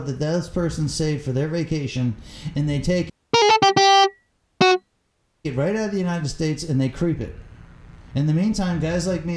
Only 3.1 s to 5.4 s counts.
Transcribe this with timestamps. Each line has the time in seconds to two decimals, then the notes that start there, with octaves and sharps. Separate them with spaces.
3.34 A#4
3.42 G#4
3.49 A4
3.63 G4
3.77 G4
4.62 F#4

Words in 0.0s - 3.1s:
that this person saved for their vacation and they take